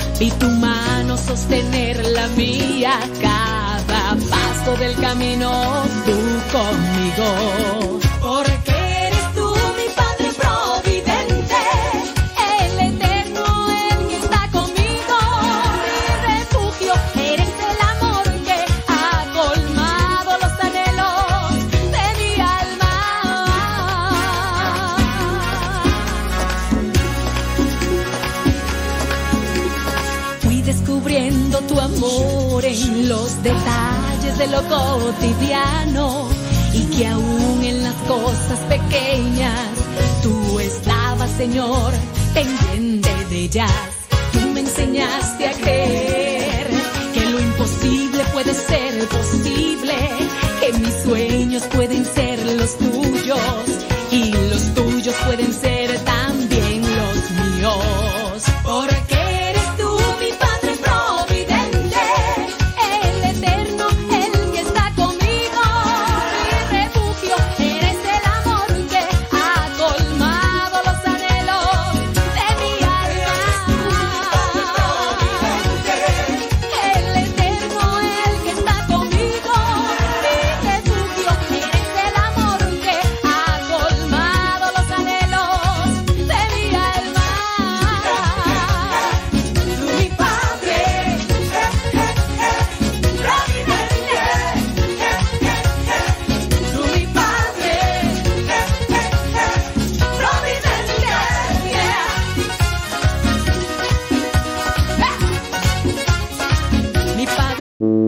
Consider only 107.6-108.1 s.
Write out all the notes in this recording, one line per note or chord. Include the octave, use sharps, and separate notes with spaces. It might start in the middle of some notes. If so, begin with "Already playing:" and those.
A2